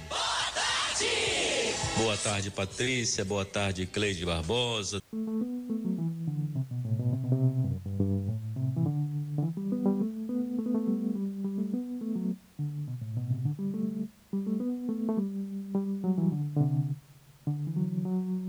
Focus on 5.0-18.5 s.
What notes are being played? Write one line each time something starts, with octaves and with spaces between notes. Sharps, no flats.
A3
A3
B3
A3
F#3
E3
D3
C3
B2
A2
B2
C3
B2
C3
G2
F#2
G2
G2
A2
C3
E3
D3
D3
E3
G3
B3
G3
A3
B3
A3
B3
A3
G3
G3
G3
A3
B3
A3
F#3
D3
B2
A2
B2
C3
D3
G3
A3
G3
A3
B3
A3
A3
G3
G3
F#3
E3
D3
D3
C3
D3
E3
F#3
F#3